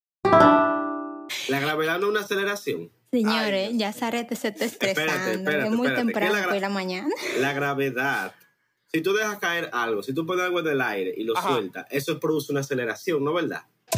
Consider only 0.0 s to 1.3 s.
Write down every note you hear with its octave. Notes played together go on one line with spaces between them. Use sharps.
G4
E4
D4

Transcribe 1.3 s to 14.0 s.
la gravedad no es una aceleración. Señores, Ay, ya Zarete se está estresando. espérate, es muy espérate. temprano ¿Qué es la por la mañana. La gravedad. Si tú dejas caer algo, si tú pones algo en el aire y lo Ajá. sueltas, eso produce una aceleración, ¿no verdad?